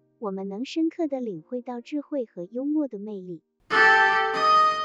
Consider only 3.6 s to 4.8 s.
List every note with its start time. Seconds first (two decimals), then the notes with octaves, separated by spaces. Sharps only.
3.70 G4 A4
4.33 D#5 D#6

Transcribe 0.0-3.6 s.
我们能深刻的领会到智慧和幽默的魅力。